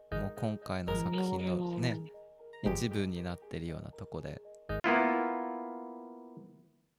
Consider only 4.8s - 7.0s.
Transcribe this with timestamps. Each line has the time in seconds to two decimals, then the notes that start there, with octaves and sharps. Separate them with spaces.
4.84 A#3 B3 E4 F4